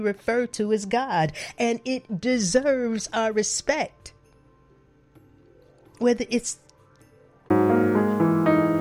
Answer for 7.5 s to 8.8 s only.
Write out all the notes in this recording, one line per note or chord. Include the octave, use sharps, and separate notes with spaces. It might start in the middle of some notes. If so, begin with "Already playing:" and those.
Already playing: G#2 F#3
A#3
G#3
E3
D#4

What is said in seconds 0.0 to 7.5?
refer to as God. And it deserves our respect. Whether it's